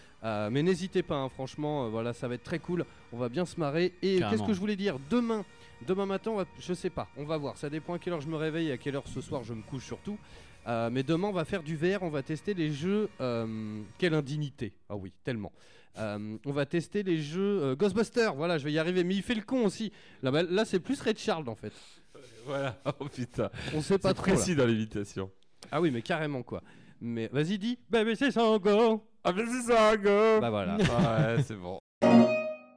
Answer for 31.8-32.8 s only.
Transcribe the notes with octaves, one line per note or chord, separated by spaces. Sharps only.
A#2 F#3 A#3 C#4 D#5
F5
D#5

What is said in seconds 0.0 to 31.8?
Euh, mais n'hésitez pas, hein, franchement, euh, voilà, ça va être très cool. On va bien se marrer. Et qu'est-ce que je voulais dire? Demain, demain matin, on va- je sais pas, on va voir. Ça dépend à quelle heure je me réveille et à quelle heure ce soir je me couche surtout. Euh, mais demain, on va faire du VR, on va tester les jeux. euh, quelle indignité Ah oui, tellement. Euh, on va tester les jeux Ghostbusters. Voilà, je vais y arriver. Mais il fait le con aussi. Là, bah, là c'est plus Red Charles en fait. Voilà. Oh putain. On sait pas trop. là. précis dans l'imitation. Ah oui, mais carrément quoi. Mais vas-y, dis. Bébé, c'est ça encore. Ah mais c'est ça, go. Bah voilà. Ouais, c'est bon.